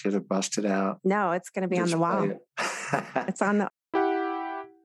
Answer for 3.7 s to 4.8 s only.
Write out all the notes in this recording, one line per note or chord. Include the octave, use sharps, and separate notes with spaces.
E4 G4 F#5